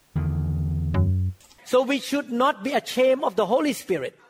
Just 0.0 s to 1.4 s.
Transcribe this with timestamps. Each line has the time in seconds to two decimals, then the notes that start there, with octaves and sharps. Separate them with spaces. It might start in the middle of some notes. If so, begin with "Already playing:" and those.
0.15 E2 D3 D#3
0.94 F#2